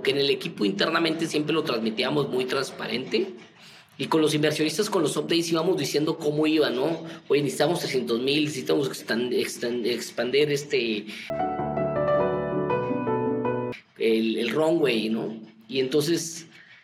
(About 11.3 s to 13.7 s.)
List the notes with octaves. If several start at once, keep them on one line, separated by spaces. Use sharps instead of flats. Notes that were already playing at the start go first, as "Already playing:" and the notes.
Already playing: D2 E5
D3 F#3 F#5
D2 F#5
D3 F#3 E5
D2 D5
D5
D3
F#3 B4
D2
D3 F#3
B2 B4
B3 D4
B2 A4
B3 D4
B2 B4